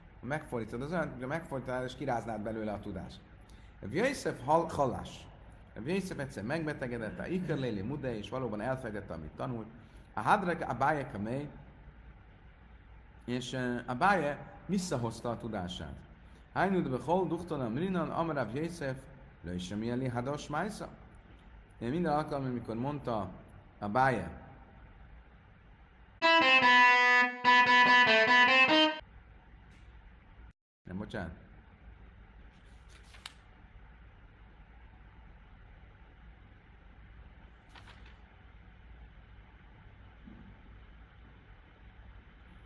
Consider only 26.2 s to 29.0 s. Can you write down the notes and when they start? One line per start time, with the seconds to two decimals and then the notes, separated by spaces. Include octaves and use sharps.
26.22 E4
26.42 C4
26.62 B3
27.45 B3
27.67 B3
27.87 B3
28.07 A3
28.28 B3
28.48 C4
28.69 D#4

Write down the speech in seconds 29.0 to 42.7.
nem, bocsánat,